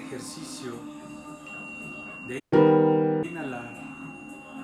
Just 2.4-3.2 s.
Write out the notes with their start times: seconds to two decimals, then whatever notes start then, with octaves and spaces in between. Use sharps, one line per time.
2.52 D#3 G3 B3 A#4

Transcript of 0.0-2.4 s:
ejercicio de